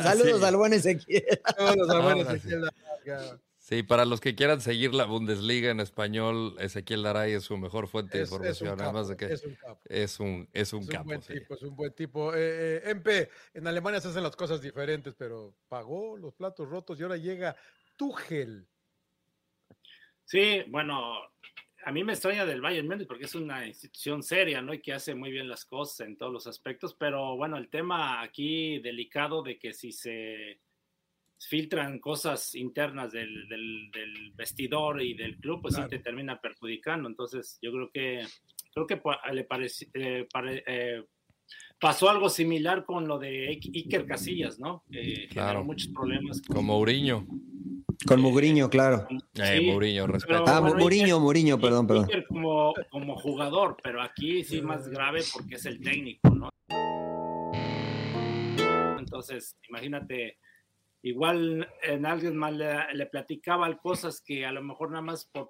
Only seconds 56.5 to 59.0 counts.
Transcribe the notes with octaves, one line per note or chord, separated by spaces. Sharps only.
E2 A4 D#5 G#5 A#5
A2 D3
A#3 F4
E2 B3 A4 E5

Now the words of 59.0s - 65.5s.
Entonces, imagínate, igual en alguien más le, le platicaba cosas que a lo mejor nada más por